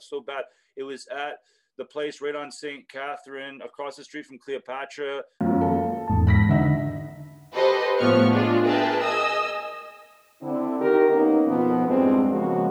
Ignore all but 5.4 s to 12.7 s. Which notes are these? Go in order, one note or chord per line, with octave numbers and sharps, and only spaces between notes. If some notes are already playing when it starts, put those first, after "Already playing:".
F#2 F3 F5
A#3 A4
E2 G#2 A5
B5 A#6 B6
D3 D#4 E5 F#5
G4 A4 B4 C5 D#5
A2 F3 B3 C#6 F6 C#7
D4 F4 G#4 D#5
G#4 A#4 B4 E5 G5 A5
D#5 G#5 D#6 E6
D3 C4 E4
D#3 D#4 G4 A#4
A#3 B3 C#4 D#4
F2 B2 F3 B3
E2 G2 G#3 C4
C#3 F3 G#3 A#3 B3 F#4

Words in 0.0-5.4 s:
It's so bad. It was at the place right on St. Catherine, across the street from Cleopatra.